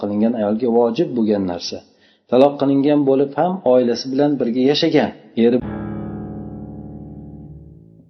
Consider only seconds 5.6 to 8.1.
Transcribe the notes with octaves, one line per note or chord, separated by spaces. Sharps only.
A1 D2 A2 G#3 G#5